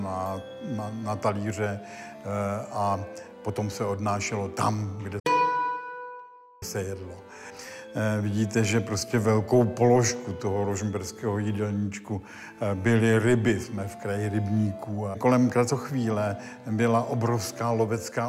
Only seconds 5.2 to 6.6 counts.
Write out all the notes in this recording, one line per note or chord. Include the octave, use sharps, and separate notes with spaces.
B4